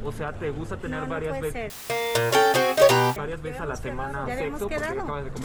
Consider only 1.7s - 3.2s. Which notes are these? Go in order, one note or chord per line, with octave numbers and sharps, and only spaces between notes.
A#3
A#2
C#4 A4 G5
C4 F#4 G#4
D#4 G4 C#5
B2 G4 A#5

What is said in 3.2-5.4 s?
varias veces a la semana sexo? Porque acabas de comer.